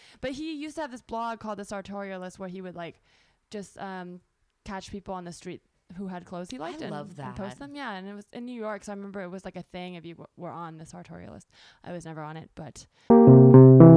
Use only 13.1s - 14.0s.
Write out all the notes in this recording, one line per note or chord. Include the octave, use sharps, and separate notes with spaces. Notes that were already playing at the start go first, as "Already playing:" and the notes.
Already playing: A#3 G4
C3
C3
E3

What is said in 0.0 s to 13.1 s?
but he used to have this blog called the Sartorialist, where he would like just um, catch people on the street who had clothes he liked and, love and post them. Yeah, and it was in New York, so I remember it was like a thing if you w- were on the Sartorialist. I was never on it, but